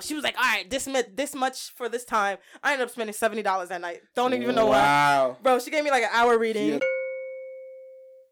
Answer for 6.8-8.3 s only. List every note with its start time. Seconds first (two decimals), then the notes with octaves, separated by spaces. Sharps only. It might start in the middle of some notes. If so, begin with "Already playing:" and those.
6.81 C5 C#7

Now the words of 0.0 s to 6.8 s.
She was like, all right, this mi- this much for this time. I ended up spending seventy dollars that night. Don't even know why. Wow. Bro, she gave me like an hour She a reading.